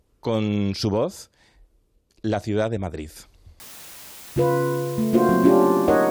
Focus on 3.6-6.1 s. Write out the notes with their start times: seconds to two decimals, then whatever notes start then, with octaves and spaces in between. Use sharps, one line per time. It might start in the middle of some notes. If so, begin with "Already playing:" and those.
4.36 C#3 F4 B4
4.98 A3
5.13 A#3 D4 F4 F#4 C5
5.29 F#3 C4
5.44 C#4 D4 F4 G4
5.88 D#4 A#4 C#5 D#5 F#5